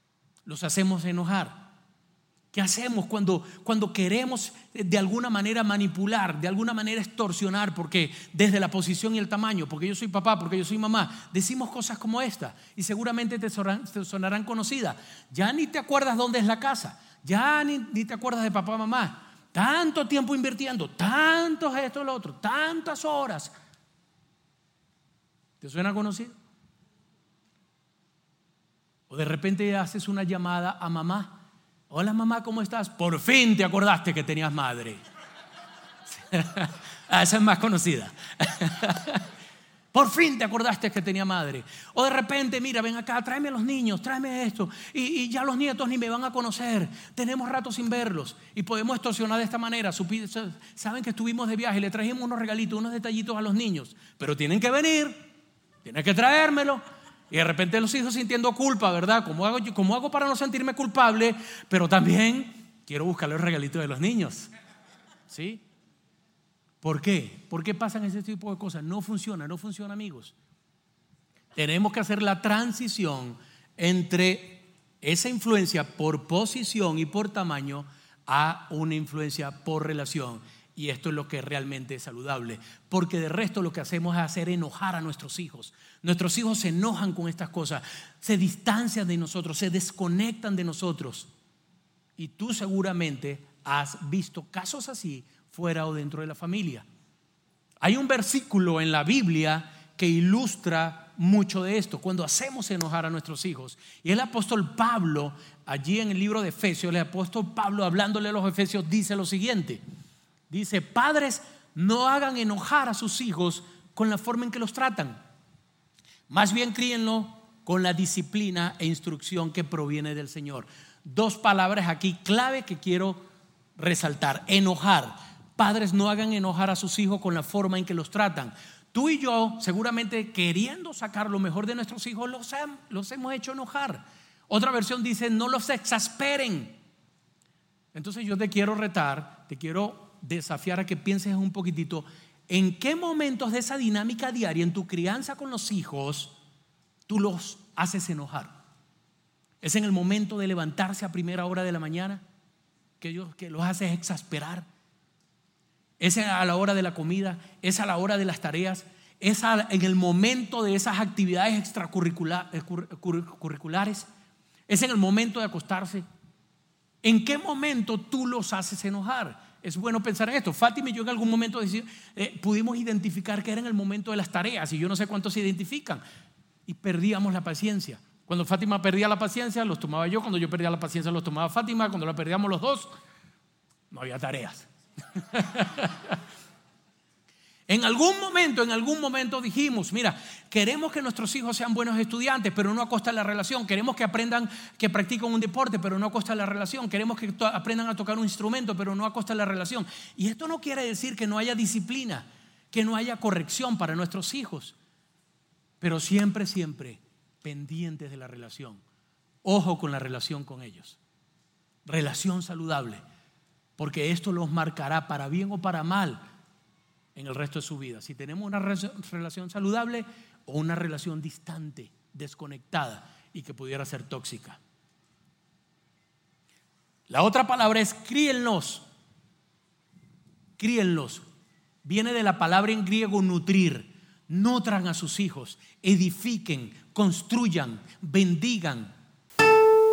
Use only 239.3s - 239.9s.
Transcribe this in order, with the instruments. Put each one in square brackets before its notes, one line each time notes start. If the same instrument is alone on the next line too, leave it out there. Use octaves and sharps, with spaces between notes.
[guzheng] A4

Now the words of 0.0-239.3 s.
Los hacemos enojar. ¿Qué hacemos cuando, cuando queremos de alguna manera manipular, de alguna manera extorsionar? Porque desde la posición y el tamaño, porque yo soy papá, porque yo soy mamá, decimos cosas como esta y seguramente te sonarán, conocidas. Ya ni te acuerdas dónde es la casa, ya ni, te acuerdas de papá, mamá. Tanto tiempo invirtiendo, tantos esto, lo otro, tantas horas. ¿Te suena conocido? O de repente haces una llamada a mamá Hola mamá, ¿cómo estás? Por fin te acordaste que tenías madre. Esa es más conocida. Por fin te acordaste que tenía madre. O de repente, mira, ven acá, tráeme a los niños, tráeme esto. Y, ya los nietos ni me van a conocer. Tenemos rato sin verlos. Y podemos extorsionar de esta manera. Saben que estuvimos de viaje, le trajimos unos regalitos, unos detallitos a los niños. Pero tienen que venir, tienen que traérmelo. Y de repente los hijos sintiendo culpa, ¿verdad? ¿Cómo hago, cómo hago para no sentirme culpable? Pero también quiero buscarle el regalito de los niños. ¿Sí? ¿Por qué? ¿Por qué pasan ese tipo de cosas? No funciona, no funciona, amigos. Tenemos que hacer la transición entre esa influencia por posición y por tamaño a una influencia por relación. Y esto es lo que realmente es saludable. Porque de resto lo que hacemos es hacer enojar a nuestros hijos. Nuestros hijos se enojan con estas cosas, se distancian de nosotros, se desconectan de nosotros. Y tú seguramente has visto casos así fuera o dentro de la familia. Hay un versículo en la Biblia que ilustra mucho de esto, cuando hacemos enojar a nuestros hijos. Y el apóstol Pablo, allí en el libro de Efesios, el apóstol Pablo hablándole a los Efesios dice lo siguiente. Dice, padres, no hagan enojar a sus hijos con la forma en que los tratan. Más bien críenlo con la disciplina e instrucción que proviene del Señor. Dos palabras aquí clave que quiero resaltar. Enojar. Padres, no hagan enojar a sus hijos con la forma en que los tratan. Tú y yo, seguramente queriendo sacar lo mejor de nuestros hijos, los, hemos hecho enojar. Otra versión dice, no los exasperen. Entonces yo te quiero retar, te quiero desafiar a que pienses un poquitito en qué momentos de esa dinámica diaria en tu crianza con los hijos tú los haces enojar. ¿Es en el momento de levantarse a primera hora de la mañana que, ellos, que los haces exasperar? ¿Es a la hora de la comida? ¿Es a la hora de las tareas? ¿Es en el momento de esas actividades extracurriculares? ¿Es en el momento de acostarse? ¿En qué momento tú los haces enojar? es bueno pensar en esto. Fátima y yo en algún momento eh, pudimos identificar que era en el momento de las tareas y yo no sé cuántos se identifican y perdíamos la paciencia. Cuando Fátima perdía la paciencia, los tomaba yo. Cuando yo perdía la paciencia, los tomaba Fátima. Cuando la perdíamos los dos, no había tareas. En algún momento, en algún momento dijimos, mira, queremos que nuestros hijos sean buenos estudiantes, pero no a costa de la relación. Queremos que aprendan, que practiquen un deporte, pero no a costa de la relación. Queremos que aprendan a tocar un instrumento, pero no a costa de la relación. Y esto no quiere decir que no haya disciplina, que no haya corrección para nuestros hijos, pero siempre, siempre pendientes de la relación. Ojo con la relación con ellos. Relación saludable, porque esto los marcará para bien o para mal en el resto de su vida. Si tenemos una relación saludable o una relación distante, desconectada y que pudiera ser tóxica. La otra palabra es críenlos. Críenlos. Viene de la palabra en griego nutrir. Nutran a sus hijos, edifiquen, construyan, bendigan.